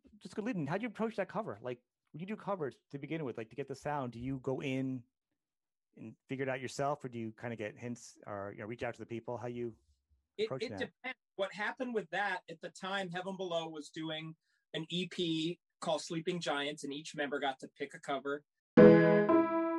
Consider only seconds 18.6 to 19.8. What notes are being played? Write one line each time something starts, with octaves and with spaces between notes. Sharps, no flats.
E3 G#3
E4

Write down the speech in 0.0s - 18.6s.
just go leading. How'd you approach that cover? Like, when you do covers to begin with, like to get the sound, do you go in and figure it out yourself, or do you kind of get hints or you know reach out to the people? How you? It, it depends. What happened with that at the time? Heaven Below was doing an EP called Sleeping Giants, and each member got to pick a cover.